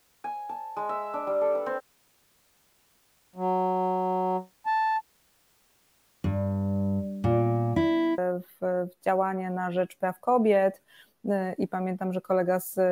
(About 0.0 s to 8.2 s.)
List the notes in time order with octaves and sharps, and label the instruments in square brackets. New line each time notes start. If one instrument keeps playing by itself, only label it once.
[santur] G#5
A5
G#3
E5
D4
G3
A4
B4
C4
[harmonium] F#3
A5
[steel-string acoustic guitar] G2
A#2
E4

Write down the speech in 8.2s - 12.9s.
w, w działanie na rzecz praw kobiet. I pamiętam, że kolega z,